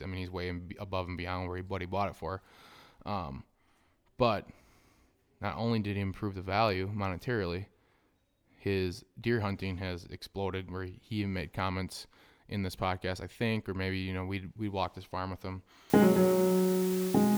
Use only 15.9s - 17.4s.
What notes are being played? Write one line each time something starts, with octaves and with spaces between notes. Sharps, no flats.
G#3
F#3
F#3
G#3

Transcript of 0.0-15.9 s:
i mean he's way above and beyond where he what he bought it for. Um, but not only did he improve the value monetarily his deer hunting has exploded where he made comments in this podcast i think or maybe you know we we walked this farm with him